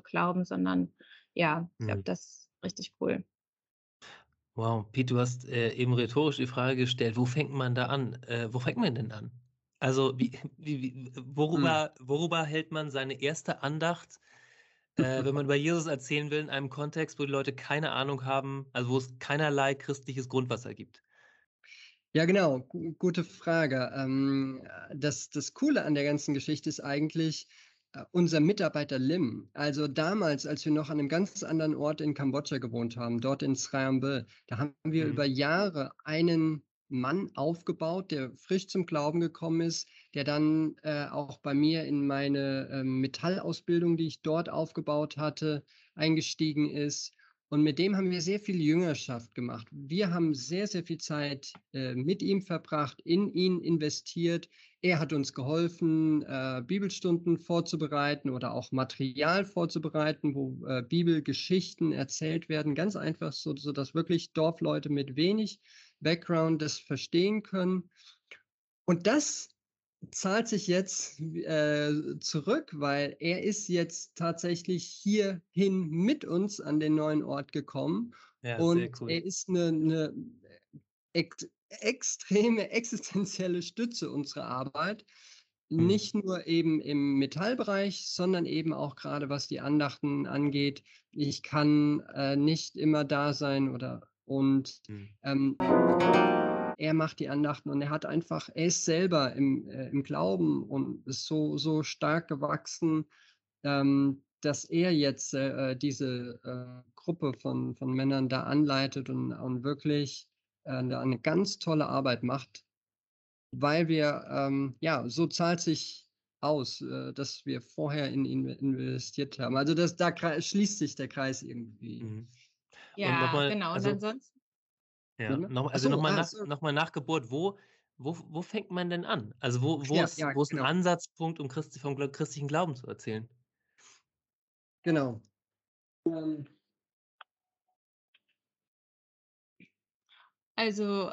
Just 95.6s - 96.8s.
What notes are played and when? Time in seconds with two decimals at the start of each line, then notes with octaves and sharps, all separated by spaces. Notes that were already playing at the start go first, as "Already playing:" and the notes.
Already playing: C3 F#3
95.69 F3 G#3 B3 E4
95.88 F3
96.00 F#3
96.06 A#3 D#4 F#4
96.13 G3